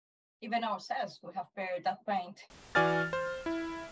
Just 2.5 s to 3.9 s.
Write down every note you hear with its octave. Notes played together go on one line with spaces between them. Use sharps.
E3 F#4 D5 G#5 F6 A6
C5
E4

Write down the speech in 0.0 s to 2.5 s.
even ourselves, we have bear that pain